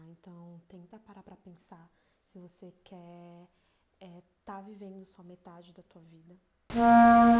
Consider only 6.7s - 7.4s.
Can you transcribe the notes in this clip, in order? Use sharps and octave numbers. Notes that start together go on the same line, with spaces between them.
A#3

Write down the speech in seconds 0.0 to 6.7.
Então, tenta parar para pensar se você quer é, tá vivendo só metade da tua vida,